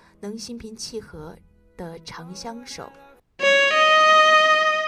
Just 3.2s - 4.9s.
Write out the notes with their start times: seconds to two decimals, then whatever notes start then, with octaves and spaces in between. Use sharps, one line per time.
3.41 C#5
3.74 D#5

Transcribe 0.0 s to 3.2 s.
能心平气和的长相守，